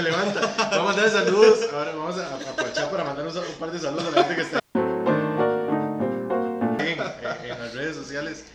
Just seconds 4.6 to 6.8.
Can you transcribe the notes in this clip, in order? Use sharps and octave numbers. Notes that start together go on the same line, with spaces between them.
A2 F#3 A3 C4
D#3 A3 D4 A4 C5
A#3 F#4 A#4 D5
D3 A3 D#4
A#2 G3 C4
A#3 F#4 C5
A#2 A3 D4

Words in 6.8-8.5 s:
ahí en, en- las redes sociales.